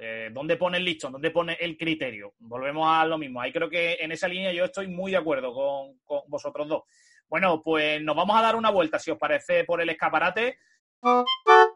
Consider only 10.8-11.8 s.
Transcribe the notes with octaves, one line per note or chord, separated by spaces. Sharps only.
B3 D6
C6
F#4 A4 D6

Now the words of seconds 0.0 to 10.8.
Eh, ¿Dónde pone el listón? ¿Dónde pone el criterio? Volvemos a lo mismo. Ahí creo que en esa línea yo estoy muy de acuerdo con, con, vosotros dos. Bueno, pues nos vamos a dar una vuelta, si os parece, por el escaparate.